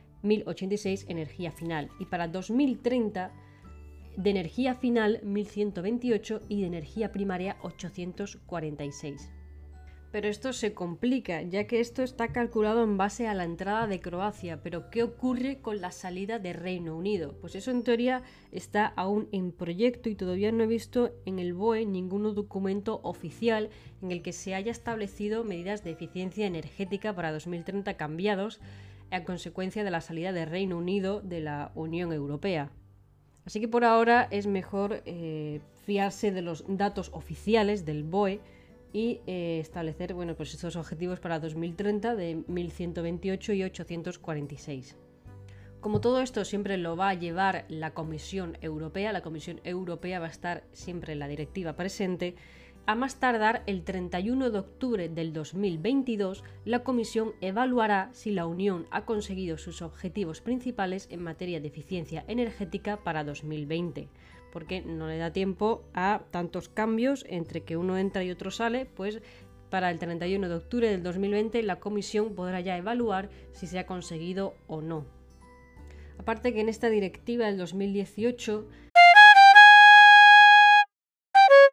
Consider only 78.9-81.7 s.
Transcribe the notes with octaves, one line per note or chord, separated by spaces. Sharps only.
F5
G#5
G5
G#5
G5
C#5